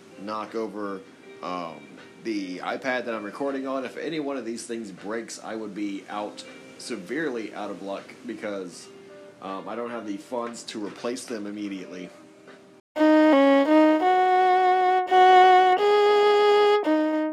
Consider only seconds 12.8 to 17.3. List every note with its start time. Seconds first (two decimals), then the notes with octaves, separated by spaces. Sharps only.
12.98 D#4
13.33 C#4
13.68 D#4
14.04 F#4
15.09 F#4
15.80 G#4
16.86 D#4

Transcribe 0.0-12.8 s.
knock over um, the iPad that I'm recording on. If any one of these things breaks, I would be out severely out of luck because um, I don't have the funds to replace them immediately.